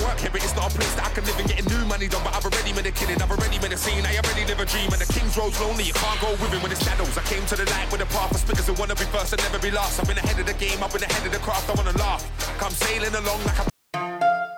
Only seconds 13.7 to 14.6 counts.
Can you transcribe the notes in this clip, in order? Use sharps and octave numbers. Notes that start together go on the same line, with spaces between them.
F3
F5